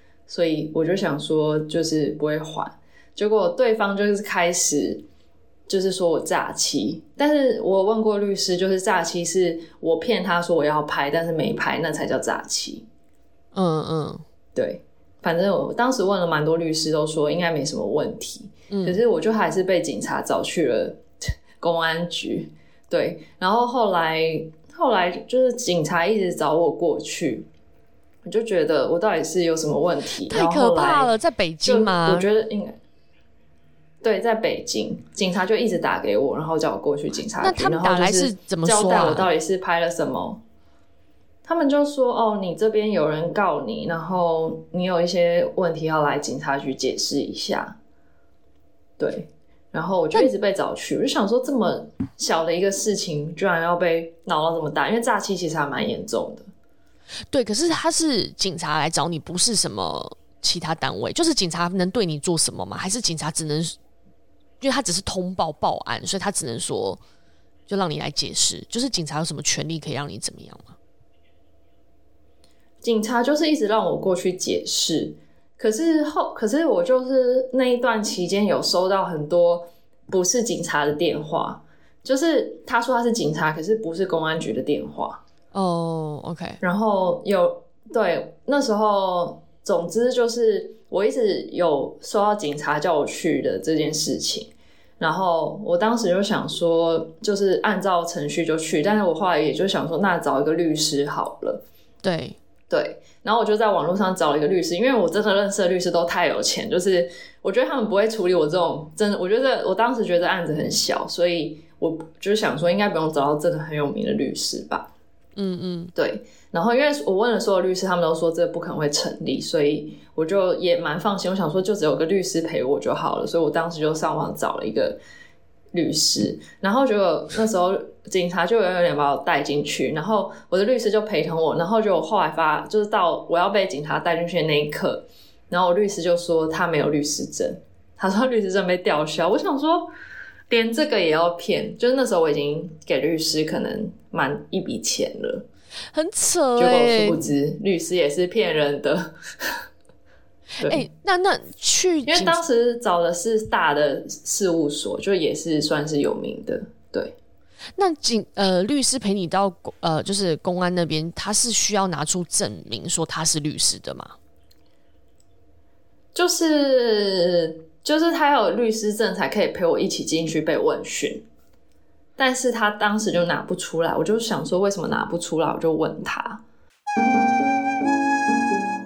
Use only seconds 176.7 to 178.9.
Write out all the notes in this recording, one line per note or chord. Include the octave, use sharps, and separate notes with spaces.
G#5
A#3 G5
C4
A#3
C#4
C#4
E4 G#5
A#3
G3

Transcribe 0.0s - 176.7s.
所以我就想说，就是不会还。结果对方就是开始就是说我诈欺，但是我问过律师，就是诈欺是我骗他说我要拍，但是没拍，那才叫诈欺。嗯嗯。对，反正我当时问了蛮多律师，都说应该没什么问题。嗯，可是我就还是被警察找去了公安局。对，然后后来后来就是警察一直找我过去，我就觉得我到底是有什么问题？太可怕了，在北京吗？我觉得应该对，在北京，警察就一直打给我，然后叫我过去警察局。那他们打来是怎么说啊？交代我到底是拍了什么？他们就说：“哦，你这边有人告你，然后你有一些问题要来警察局解释一下。”对，然后我就一直被找去，我就想说，这么小的一个事情，居然要被闹到这么大，因为诈欺其实还蛮严重的。对，可是他是警察来找你，不是什么其他单位，就是警察能对你做什么吗？还是警察只能，因为他只是通报报案，所以他只能说，就让你来解释，就是警察有什么权利可以让你怎么样吗？警察就是一直让我过去解释，可是后，可是我就是那一段期间有收到很多不是警察的电话，就是他说他是警察，可是不是公安局的电话。哦、oh，OK。然后有对那时候，总之就是我一直有收到警察叫我去的这件事情，然后我当时就想说，就是按照程序就去，但是我后来也就想说，那找一个律师好了。对对，然后我就在网络上找了一个律师，因为我真的认识的律师都太有钱，就是我觉得他们不会处理我这种真的，我觉得我当时觉得案子很小，所以我就是想说，应该不用找到真的很有名的律师吧。嗯嗯，对。然后因为我问了所有律师，他们都说这不可能会成立，所以我就也蛮放心。我想说，就只有个律师陪我就好了。所以我当时就上网找了一个律师，然后结果那时候警察就有点把我带进去，然后我的律师就陪同我。然后就后来发，就是到我要被警察带进去的那一刻，然后我律师就说他没有律师证，他说律师证被吊销。我想说，连这个也要骗？就是那时候我已经给律师可能蛮一笔钱了，很扯欸。结果殊不知律师也是骗人的。哎，欸，那那去，因为当时找的是大的事务所，就也是算是有名的。对，那警呃律师陪你到呃就是公安那边，他是需要拿出证明说他是律师的吗？就是。就是他有律师证才可以陪我一起进去被问讯，但是他当时就拿不出来，我就想说为什么拿不出来，我就问他，